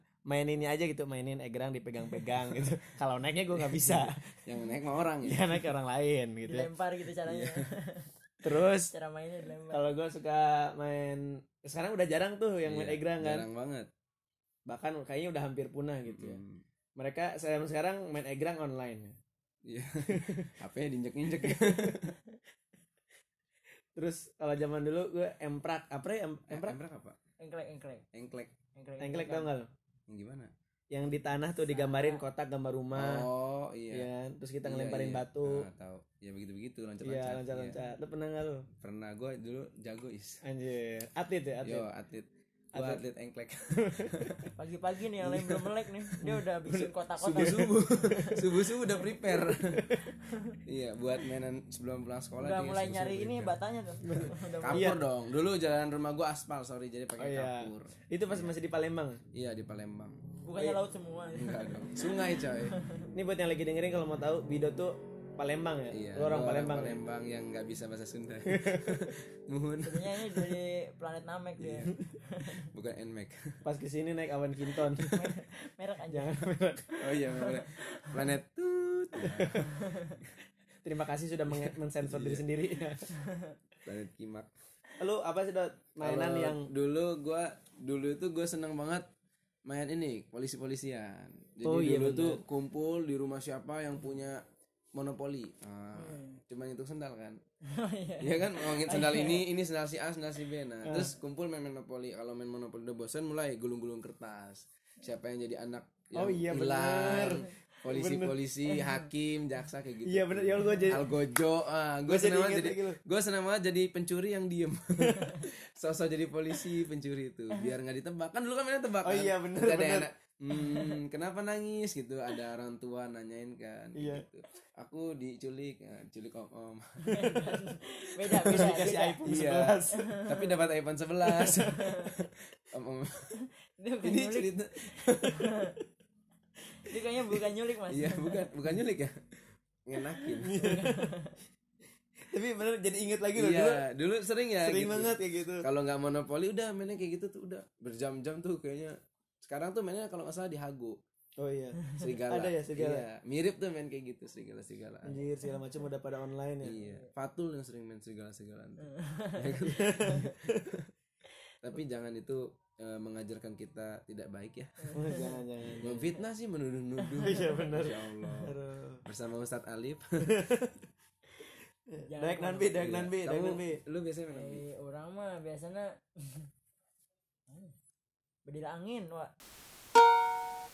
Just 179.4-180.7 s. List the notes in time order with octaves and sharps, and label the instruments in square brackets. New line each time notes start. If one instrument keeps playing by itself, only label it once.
[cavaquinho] A#4 F#5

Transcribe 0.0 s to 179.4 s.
mainin ini aja gitu mainin egrang dipegang-pegang gitu. Kalau naiknya gue nggak bisa. yang naik mah orang ya ya naik orang lain gitu. ya. dilempar gitu caranya Terus cara mainnya dilempar kalau gue suka main sekarang udah jarang tuh yang main Iya, egrang kan jarang banget bahkan kayaknya udah hampir punah gitu ya. Hmm. mereka sekarang sekarang main egrang online. Iya. HP-nya diinjek-injek. Terus kalau zaman dulu gue emprak apa ya em- emprak? Emprak apa? Engklek engklek. Engklek. Engklek engklek tau nggak lo yang gimana? yang di tanah tuh digambarin kotak gambar rumah. Oh ya iya kan? terus kita Iya, ngelemparin iya. batu. Ah, tahu. Ya begitu begitu loncat iya. loncat loncat loncat lu pernah nggak lu? Pernah. Gue dulu jago is. Anjir. Atlet ya atlet? Yo atlet gue atlet engklek pagi-pagi nih yang lain belum melek nih. Dia udah bikin kotak-kotak. Subuh subuh subuh udah prepare. Iya buat mainan sebelum pulang sekolah udah dia mulai subuh-subuh nyari ini prepare. batanya tuh. Udah kapur Iya. dong. Dulu jalan rumah gue aspal sorry jadi oh pakai iya. kapur. Itu pas masih di Palembang? Iya di Palembang. Bukannya laut semua. Enggak dong. Sungai coy. Ini buat yang lagi dengerin kalau mau tahu Bido tuh Palembang ya? Iya lu orang gua Palembang ya? Palembang yang nggak bisa bahasa Sunda. Muhun sebenarnya ini dari planet Namek dia. Bukan nmax pas ke sini naik awan kinton merek aja jangan merek. Oh iya boleh planet tut. Terima kasih sudah meng- mensensor diri sendiri. Planet kimak. Lu apa sih dot? Mainan Kalau yang dulu gua dulu itu gue seneng banget main ini polisi-polisian. Jadi Oh, iya dulu tuh kumpul di rumah siapa yang punya monopoli. Ah, Cuma itu sendal kan. oh iya Iya kan ngomongin sendal ini, ini sendal si A, sendal si B. Nah, terus kumpul main monopoli. Kalau main monopoli udah bosan mulai gulung-gulung kertas. Siapa yang jadi anak yang Oh, iya, hilang. Polisi-polisi, hakim, jaksa kayak gitu. iya bener ya gue jadi Algojo, ah, gue Gua jadi banget lu. gue seneng banget jadi pencuri yang diem. Sosok jadi polisi pencuri itu, biar nggak ditebak. Kan dulu kan mainnya tebak Oh iya, bener, Terus ada anak, hmm, kenapa nangis gitu? Ada orang tua nanyain kan. Iya. Gitu. Aku diculik, ya, diculik om om. beda beda dikasih beda iPhone iya. 11 Tapi dapat iPhone 11 om om. Ini cerita, dia kayaknya bukan nyulik mas iya bukan bukan nyulik ya, ngenakin. tapi bener jadi inget lagi loh dulu Iya, dulu sering ya. sering gitu. banget kayak gitu kalau nggak monopoli udah mainnya kayak gitu tuh udah berjam-jam tuh kayaknya sekarang tuh mainnya kalau nggak salah di Hago oh iya serigala Ada ya, serigala? iya, mirip tuh main kayak gitu serigala serigala anjir segala macam udah pada online ya iya Fatul yang sering main serigala serigalaan tuh. tapi jangan itu eh, mengajarkan kita tidak baik ya jangan jangan memfitnah sih menuduh-nuduh Iya, benar. Masya Allah Aduh. bersama Ustadz Alif Daek nanbi, daek nanbi, daek Iya. nanbi. lu biasanya main apa? Eh, orang mah biasanya berdiri angin wak.